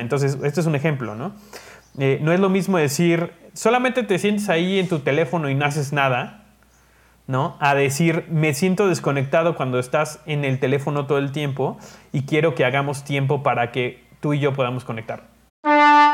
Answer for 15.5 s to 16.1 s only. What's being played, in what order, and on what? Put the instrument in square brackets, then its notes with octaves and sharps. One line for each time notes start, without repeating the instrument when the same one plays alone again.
[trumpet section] D4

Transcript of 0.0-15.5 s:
Entonces, este es un ejemplo, ¿no? Eh, no es lo mismo decir, solamente te sientes ahí en tu teléfono y no haces nada, ¿no? A decir, me siento desconectado cuando estás en el teléfono todo el tiempo y quiero que hagamos tiempo para que tú y yo podamos conectar,